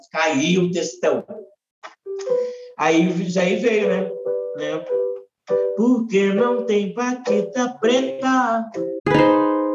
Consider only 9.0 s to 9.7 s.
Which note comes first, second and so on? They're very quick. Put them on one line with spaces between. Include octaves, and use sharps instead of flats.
G#4 B4 D#4 C5